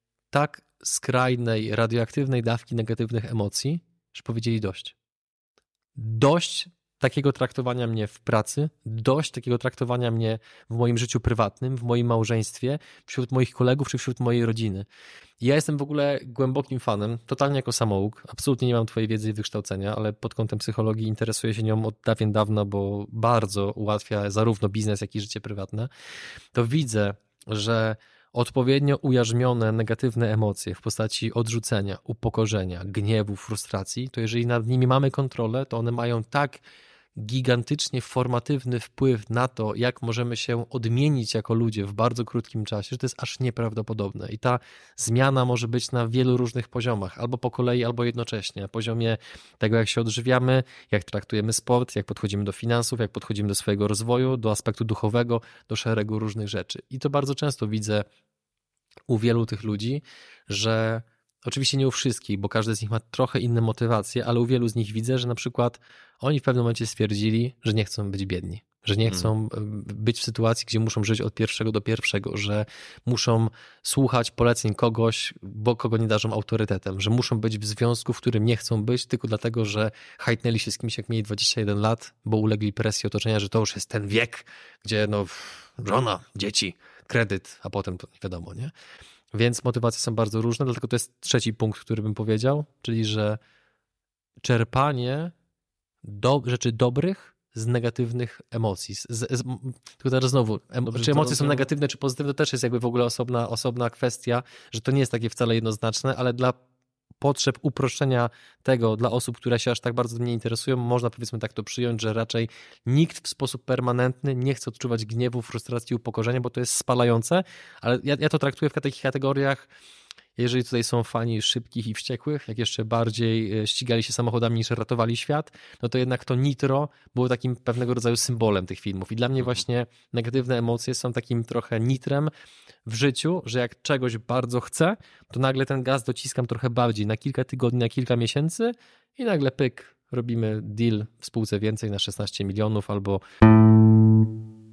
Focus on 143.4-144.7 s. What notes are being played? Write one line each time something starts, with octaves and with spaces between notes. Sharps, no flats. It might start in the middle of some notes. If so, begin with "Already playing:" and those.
A2